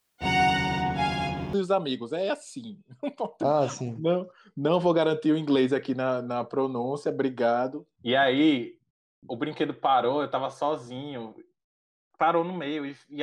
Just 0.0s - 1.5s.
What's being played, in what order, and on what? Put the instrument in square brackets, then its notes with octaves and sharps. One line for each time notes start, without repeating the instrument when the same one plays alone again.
[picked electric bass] F1 D#2 C#3 F#3 [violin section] F#5 A#5
[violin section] F5 G#5